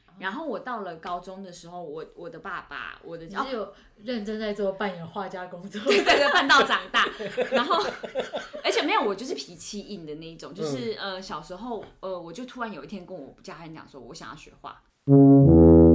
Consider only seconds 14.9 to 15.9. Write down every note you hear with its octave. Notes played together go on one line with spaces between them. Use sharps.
C#3
E2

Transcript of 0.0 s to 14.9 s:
然后我到了高中的时候，我我的爸爸，我的你是有认真在做扮演画家工作，对对对，扮到长大。然后，而且没有，我就是脾气硬的那一种，就是、嗯、呃小时候呃，我就突然有一天跟我家人讲说，我想要学画。